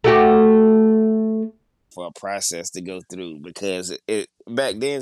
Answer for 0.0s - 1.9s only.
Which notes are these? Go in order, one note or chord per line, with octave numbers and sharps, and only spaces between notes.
A3 F#4 G4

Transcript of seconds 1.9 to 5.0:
for a process to go through because it, back then